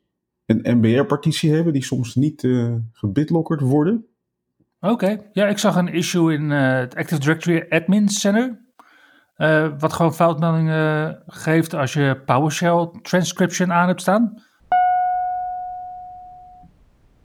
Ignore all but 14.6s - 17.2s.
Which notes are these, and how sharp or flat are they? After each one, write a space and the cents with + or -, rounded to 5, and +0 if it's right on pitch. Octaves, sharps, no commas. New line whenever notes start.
F#5 -30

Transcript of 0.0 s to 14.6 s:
een MBR-partitie hebben, die soms niet gebitlockerd worden. Oké, ja, ik zag een issue in het Active Directory Admin Center. Uh, wat gewoon foutmeldingen geeft als je PowerShell transcription aan hebt staan.